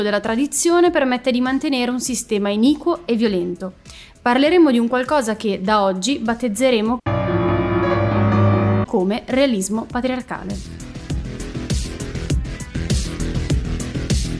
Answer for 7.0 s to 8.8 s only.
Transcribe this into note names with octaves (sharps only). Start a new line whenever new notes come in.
B1 D5
A2 F3
B1
A2 F3
C#5
G#1 D5
G#2 F#3
G#1 D5
G#2 F#3